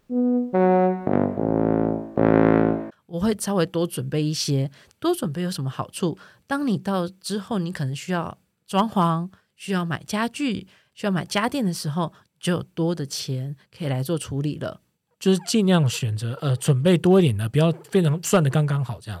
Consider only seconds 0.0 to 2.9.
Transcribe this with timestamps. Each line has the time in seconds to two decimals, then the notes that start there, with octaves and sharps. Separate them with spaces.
0.10 B3
0.53 F#3
1.05 G1
1.37 A1
2.17 A1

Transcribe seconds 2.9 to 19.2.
我会稍微多准备一些，多准备有什么好处？当你到之后，你可能需要装潢，需要买家具，需要买家电的时候，就有多的钱可以来做处理了。就是尽量选择呃，准备多一点的，不要非常算的刚刚好这样。